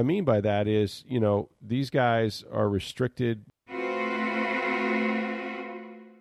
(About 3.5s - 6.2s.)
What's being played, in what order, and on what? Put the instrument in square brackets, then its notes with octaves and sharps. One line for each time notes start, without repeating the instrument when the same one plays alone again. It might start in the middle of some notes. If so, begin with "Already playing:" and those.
[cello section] A3 C4 F4 F#4 B4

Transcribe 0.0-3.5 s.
I mean by that is, you know, these guys are restricted